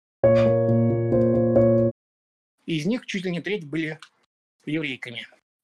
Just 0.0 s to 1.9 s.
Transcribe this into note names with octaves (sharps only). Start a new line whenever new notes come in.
A#2 C#5
A#3
A#2
A#2
A#2 C5
A#2 C5
A#2 C#5